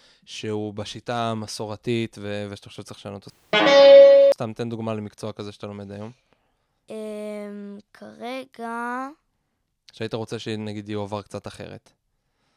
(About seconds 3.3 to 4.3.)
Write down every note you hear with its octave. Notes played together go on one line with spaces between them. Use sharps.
G#3
G#2
C#4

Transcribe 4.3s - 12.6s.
סתם, תן דוגמה למקצוע כזה שאתה לומד היום. אה, כרגע... שהיית רוצה שנגיד יועבר קצת אחרת.